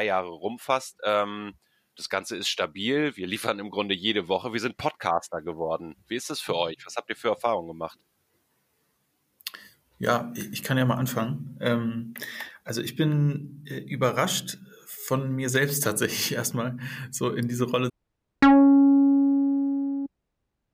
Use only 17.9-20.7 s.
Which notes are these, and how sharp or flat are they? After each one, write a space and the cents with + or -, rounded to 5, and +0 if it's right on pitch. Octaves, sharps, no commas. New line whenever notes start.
C#4 +0